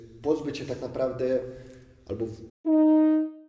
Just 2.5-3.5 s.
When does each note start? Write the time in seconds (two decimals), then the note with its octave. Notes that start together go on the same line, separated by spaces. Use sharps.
2.66 D#4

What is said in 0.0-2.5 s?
pozbyć się tak naprawdę albo